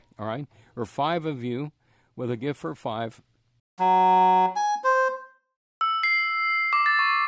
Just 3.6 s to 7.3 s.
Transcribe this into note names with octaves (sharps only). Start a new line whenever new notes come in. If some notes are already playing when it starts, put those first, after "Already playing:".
F#3
G#5
C5
E6
C7
D6
A6
C#6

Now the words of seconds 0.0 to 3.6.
All right, or five of you with a gift for five.